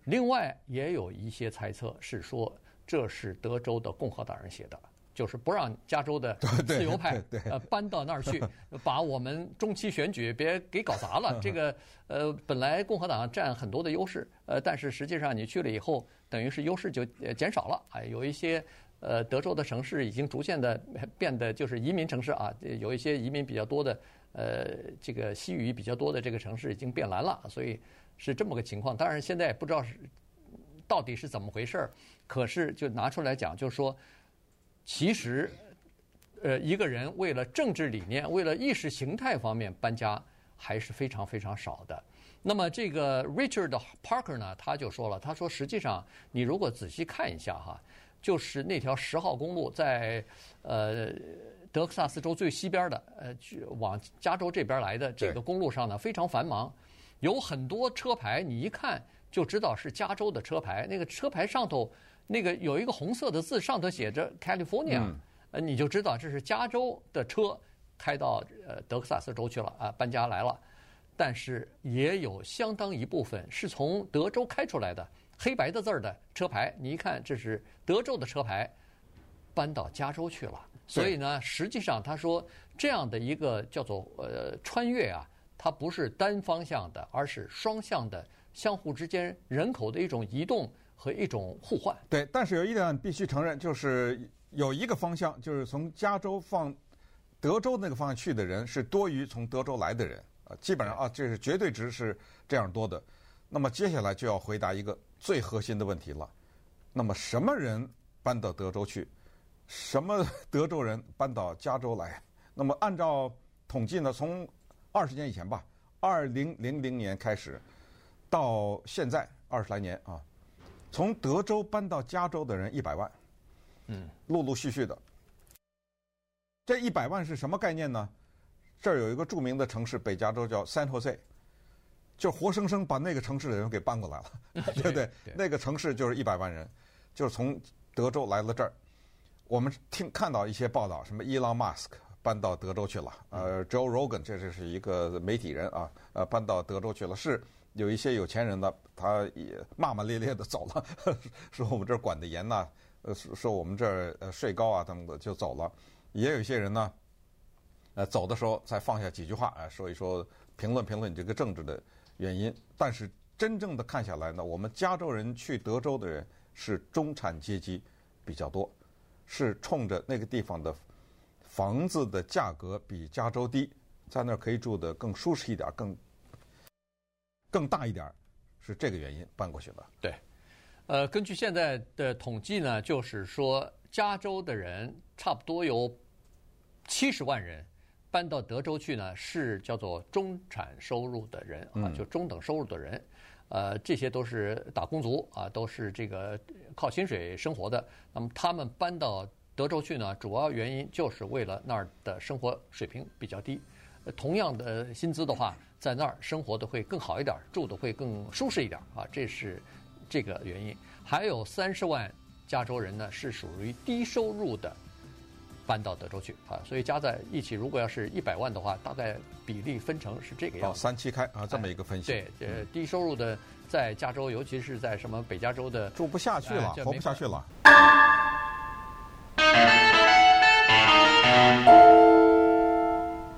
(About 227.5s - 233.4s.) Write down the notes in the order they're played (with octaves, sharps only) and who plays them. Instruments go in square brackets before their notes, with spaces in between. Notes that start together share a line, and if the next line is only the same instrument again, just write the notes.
[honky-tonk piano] A5 C6 D6 G#6 A6
[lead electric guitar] D#4
A#2
A4
E4
F#5
A4
A2
D#4
A#4
B2
[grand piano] E4 A4 F5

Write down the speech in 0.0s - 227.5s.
另外也有一些猜测是说，这是德州的共和党人写的，就是不让加州的自由派呃搬到那儿去，把我们中期选举别给搞砸了。这个呃，本来共和党占很多的优势，呃，但是实际上你去了以后，等于是优势就减少了。哎，有一些呃，德州的城市已经逐渐的变得就是移民城市啊，有一些移民比较多的，呃，这个西语比较多的这个城市已经变蓝了，所以。是这么个情况，当然现在也不知道是到底是怎么回事儿。可是就拿出来讲，就是说，其实，呃，一个人为了政治理念、为了意识形态方面搬家，还是非常非常少的。那么这个 Richard Parker 呢，他就说了，他说实际上你如果仔细看一下哈，就是那条十号公路在呃德克萨斯州最西边的呃往加州这边来的这个公路上呢，非常繁忙。有很多车牌，你一看就知道是加州的车牌。那个车牌上头 那个有一个红色的字，上头写着 California，呃，你就知道这是加州的车开到呃德克萨斯州去了啊，搬家来了。但是也有相当一部分是从德州开出来的黑白的字儿的车牌，你一看这是德州的车牌，搬到加州去了。所以呢，实际上他说这样的一个叫做呃穿越啊。它不是单方向的，而是双向的，相互之间人口的一种移动和一种互换。对，但是有一点必须承认，就是有一个方向，就是从加州放德州那个方向去的人是多于从德州来的人啊，基本上啊，这是绝对值是这样多的。那么接下来就要回答一个最核心的问题了：那么什么人搬到德州去？什么德州人搬到加州来？那么按照统计呢，从二十年以前吧，二零零零年开始，到现在二十来年啊，从德州搬到加州的人一百万，嗯，陆陆续续的。这一百万是什么概念呢？这儿有一个著名的城市，北加州叫 San Jose，就活生生把那个城市的人给搬过来了，对不对？那个城市就是一百万人，就是从德州来了这儿。我们听看到一些报道，什么伊朗马斯克。搬到德州去了，呃，Joe Rogan，这就是一个媒体人啊，呃，搬到德州去了。是有一些有钱人呢，他也骂骂咧咧的走了，说我们这儿管得严呐，呃，说我们这儿呃税高啊等等就走了。也有一些人呢，呃，走的时候再放下几句话啊，说一说评论评论你这个政治的原因。但是真正的看下来呢，我们加州人去德州的人是中产阶级比较多，是冲着那个地方的。房子的价格比加州低，在那儿可以住得更舒适一点，更更大一点，是这个原因搬过去的。对，呃，根据现在的统计呢，就是说加州的人差不多有七十万人搬到德州去呢，是叫做中产收入的人啊，就中等收入的人，嗯、呃，这些都是打工族啊，都是这个靠薪水生活的。那么他们搬到德州去呢，主要原因就是为了那儿的生活水平比较低，同样的薪资的话，在那儿生活的会更好一点，住的会更舒适一点啊，这是这个原因。还有三十万加州人呢，是属于低收入的。搬到德州去啊，所以加在一起，如果要是一百万的话，大概比例分成是这个样子。哦，三七开啊，这么一个分析。对，呃，低收入的在加州，尤其是在什么北加州的，住不下去了，活不下去了。